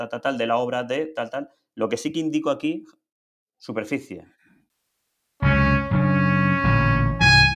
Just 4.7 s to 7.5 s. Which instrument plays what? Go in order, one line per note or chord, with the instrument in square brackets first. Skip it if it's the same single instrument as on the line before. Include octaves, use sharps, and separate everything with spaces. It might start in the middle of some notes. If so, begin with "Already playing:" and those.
[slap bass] C#2 F#2 C3 [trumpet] C#4
[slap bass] F#2 C#3 D4 [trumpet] C#4
[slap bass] A1 A#2 D3
[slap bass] C2 G#2 E3 [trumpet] G#5